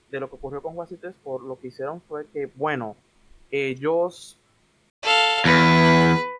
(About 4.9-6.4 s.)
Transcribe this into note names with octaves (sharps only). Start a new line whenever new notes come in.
A4 F5
E2 B4